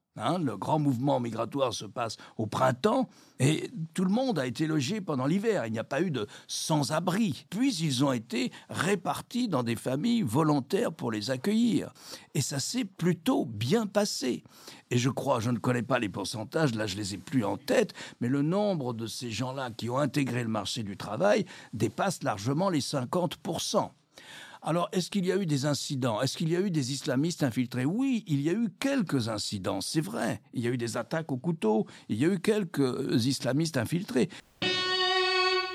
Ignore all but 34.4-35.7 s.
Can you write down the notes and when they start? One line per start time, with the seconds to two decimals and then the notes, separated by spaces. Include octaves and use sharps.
34.63 F#4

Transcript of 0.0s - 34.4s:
Hein, le grand mouvement migratoire se passe au printemps et tout le monde a été logé pendant l'hiver. Il n'y a pas eu de sans-abri. Puis ils ont été répartis dans des familles volontaires pour les accueillir. Et ça s'est plutôt bien passé. Et je crois, je ne connais pas les pourcentages, là je les ai plus en tête, mais le nombre de ces gens-là qui ont intégré le marché du travail dépasse largement les 50%. Alors, est-ce qu'il y a eu des incidents? Est-ce qu'il y a eu des islamistes infiltrés? Oui, il y a eu quelques incidents, c'est vrai. Il y a eu des attaques au couteau, il y a eu quelques islamistes infiltrés.